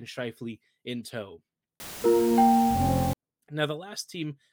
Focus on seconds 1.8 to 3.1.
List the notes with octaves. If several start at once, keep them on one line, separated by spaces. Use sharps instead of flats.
A#3 F4 A#4
G5
F1 C4 C#4